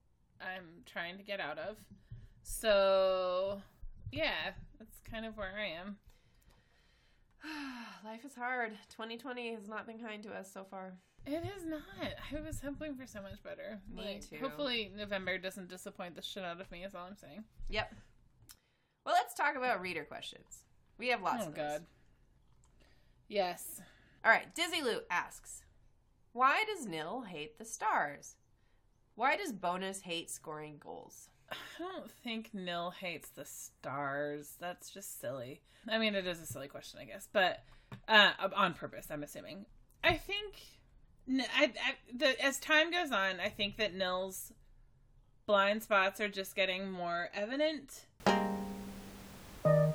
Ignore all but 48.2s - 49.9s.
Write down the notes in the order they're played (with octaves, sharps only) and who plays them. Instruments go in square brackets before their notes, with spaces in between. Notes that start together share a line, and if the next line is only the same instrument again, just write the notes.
[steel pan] G3 A#5 [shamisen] G#3 A#3 C4
[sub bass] D#3 [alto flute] D5 [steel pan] D#5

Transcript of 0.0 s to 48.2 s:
I'm trying to get out of. So, yeah, that's kind of where I am. Life is hard. 2020 has not been kind to us so far. It is not. I was hoping for so much better. Me Like, too. Hopefully, November doesn't disappoint the shit out of me, is all I'm saying. Yep. Well, let's talk about reader questions. We have lots Oh, of those. God. Yes. All right, Dizzy Lou asks, "Why does Nill hate the stars? Why does Bowness hate scoring goals?" I don't think Nill hates the stars. That's just silly. I mean, it is a silly question, I guess, but uh, on purpose, I'm assuming. I think, I, I, the, as time goes on, I think that Nill's blind spots are just getting more evident,